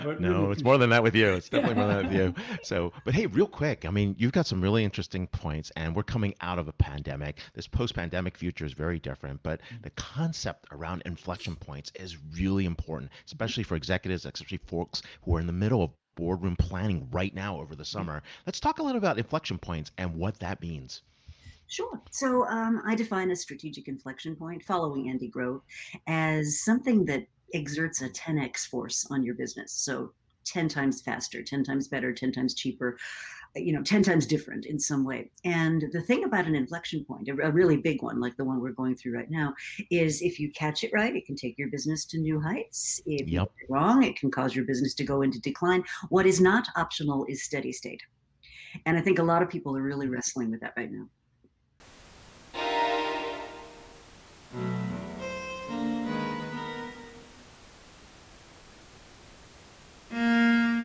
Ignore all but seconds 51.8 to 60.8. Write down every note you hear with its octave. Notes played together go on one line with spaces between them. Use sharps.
D4 D#4 F4 G4 A#4 E5
B2 F#3 A3
E2
C5
D3 A#3
D#3 G#3 B4
B3 A#4
A#3